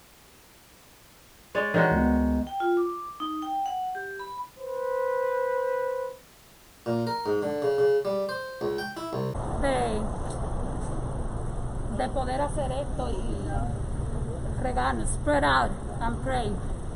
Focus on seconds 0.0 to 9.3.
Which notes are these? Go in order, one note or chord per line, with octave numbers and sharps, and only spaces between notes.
G#3 C#5 D5
D#3 E3 G#3 F#4 C#5
C#2 B3
G5
F4
D6
D#4
G5
F#5
G4
B5
B4 C5
A#2
A#4
G#2
D3
C#3
C#3
G3
C5
C#2
G5
E4
C2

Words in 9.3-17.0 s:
de, de poder hacer esto y regarnos, spread out and pray